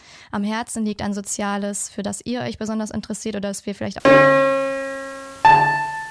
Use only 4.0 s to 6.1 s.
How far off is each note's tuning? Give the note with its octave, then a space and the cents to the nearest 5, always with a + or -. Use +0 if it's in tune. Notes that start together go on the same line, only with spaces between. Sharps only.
C#4 -40
A5 +5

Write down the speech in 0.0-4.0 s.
am Herzen liegt, ein soziales, für das ihr euch besonders interessiert oder das wir vielleicht